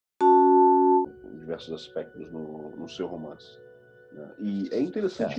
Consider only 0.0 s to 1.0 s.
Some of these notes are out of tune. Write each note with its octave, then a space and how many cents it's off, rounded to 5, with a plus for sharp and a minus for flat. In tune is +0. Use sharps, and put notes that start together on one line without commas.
C#4 +5 F#4 -15 A5 +0